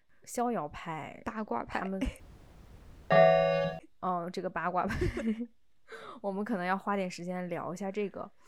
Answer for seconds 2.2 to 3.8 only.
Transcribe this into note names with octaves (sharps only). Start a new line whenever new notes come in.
E3 C#5 E5 F#5 D6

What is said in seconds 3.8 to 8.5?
嗯，这个八卦派，我们可能要花点时间聊一下这个，